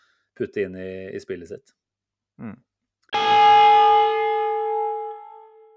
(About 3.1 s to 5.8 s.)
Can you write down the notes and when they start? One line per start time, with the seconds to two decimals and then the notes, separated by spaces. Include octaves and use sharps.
3.14 A4 G#5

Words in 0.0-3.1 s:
putte inn i, i spillet sitt. Mm.